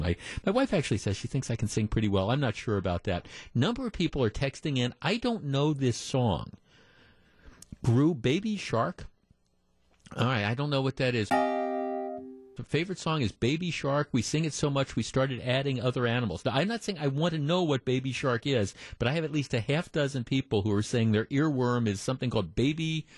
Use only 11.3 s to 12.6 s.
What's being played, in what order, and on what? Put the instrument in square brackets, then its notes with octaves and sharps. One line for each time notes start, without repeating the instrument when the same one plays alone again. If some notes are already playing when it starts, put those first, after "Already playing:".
[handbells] C4 A#6 [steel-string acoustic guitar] G4 [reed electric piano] D#5 F5 [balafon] G5 G#5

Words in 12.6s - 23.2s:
Favorite song is Baby Shark. We sing it so much we started adding other animals. Now, I'm not saying I want to know what Baby Shark is, but I have at least a half dozen people who are saying their earworm is something called Baby